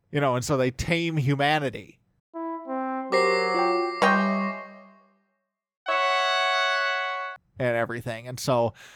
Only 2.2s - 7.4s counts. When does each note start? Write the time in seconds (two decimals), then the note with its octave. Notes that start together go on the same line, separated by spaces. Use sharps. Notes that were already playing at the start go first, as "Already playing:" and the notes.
2.35 E4
2.68 C4
3.12 F#3 G4 A#4 C5 D6 A#6 C7
3.54 F4 C#5 G5
4.02 G3 C#5 D#5 E5 G5 G#5 C6 C#6
5.88 C#5 E5 F#5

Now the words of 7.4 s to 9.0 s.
and everything. And so,